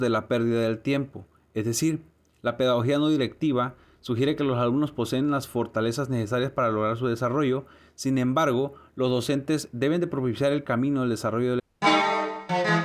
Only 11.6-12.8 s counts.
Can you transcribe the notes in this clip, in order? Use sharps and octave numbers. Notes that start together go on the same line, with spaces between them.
G3 A3 D#4
F3
E3 G#3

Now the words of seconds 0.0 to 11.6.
de la pérdida del tiempo, es decir, la pedagogía no directiva sugiere que los alumnos poseen las fortalezas necesarias para lograr su desarrollo, sin embargo, los docentes deben de propiciar el camino del desarrollo del